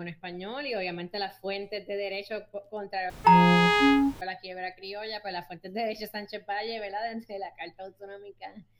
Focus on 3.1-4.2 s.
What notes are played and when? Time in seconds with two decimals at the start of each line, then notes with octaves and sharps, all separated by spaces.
3.27 F3 G#4 A#5
3.81 C#4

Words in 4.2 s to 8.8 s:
a la quiebra criolla, pues las fuentes de derecho Sánchez Valle, ¿verdad? De la Carta Autonómica,